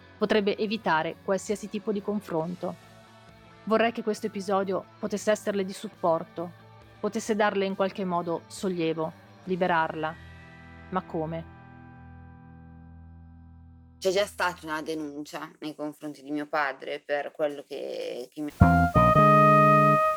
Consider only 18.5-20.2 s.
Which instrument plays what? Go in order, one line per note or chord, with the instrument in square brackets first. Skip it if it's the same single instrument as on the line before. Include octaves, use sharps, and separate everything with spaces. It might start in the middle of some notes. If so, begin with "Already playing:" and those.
[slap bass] E2 E3 C4 [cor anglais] F5
[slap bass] A#1 C#3 [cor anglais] D#5
[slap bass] D3 G#3 [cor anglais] D#5